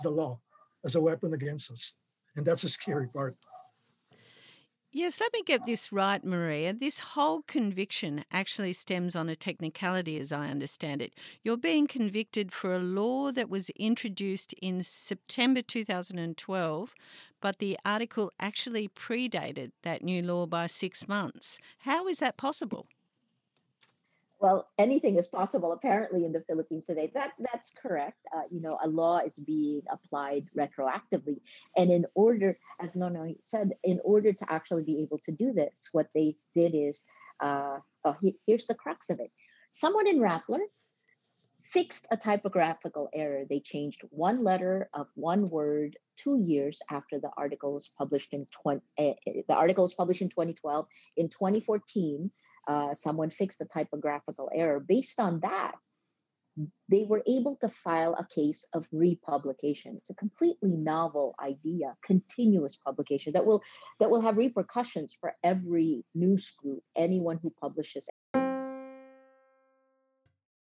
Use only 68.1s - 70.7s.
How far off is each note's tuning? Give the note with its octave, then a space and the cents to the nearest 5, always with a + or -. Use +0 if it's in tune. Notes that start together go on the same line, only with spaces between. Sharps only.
C4 +20